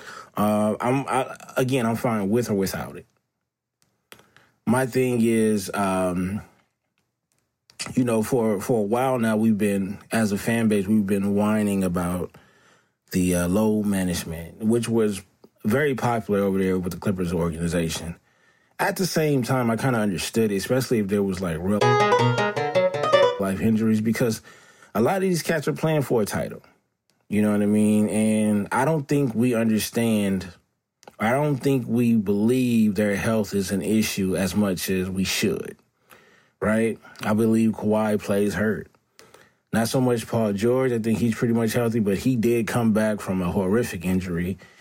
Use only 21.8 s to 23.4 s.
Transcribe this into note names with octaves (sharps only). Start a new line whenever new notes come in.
B2 G#4
G#3
B4
B2 A#4
G#3
D3 A#4
F#3
D3
D#5
F#3 D5
B4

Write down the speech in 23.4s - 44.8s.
life injuries, because a lot of these cats are playing for a title. You know what I mean? And I don't think we understand. I don't think we believe their health is an issue as much as we should right? I believe Kawhi plays hurt. Not so much Paul George. I think he's pretty much healthy, but he did come back from a horrific injury.